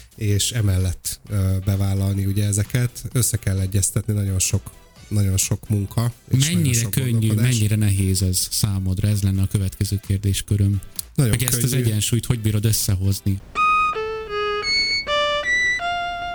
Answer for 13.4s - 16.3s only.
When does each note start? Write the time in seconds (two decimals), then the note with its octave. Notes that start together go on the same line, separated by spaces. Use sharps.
13.56 D#6
13.96 A4
14.30 G#4
14.64 C#7
15.07 D5
15.46 B6
15.82 F5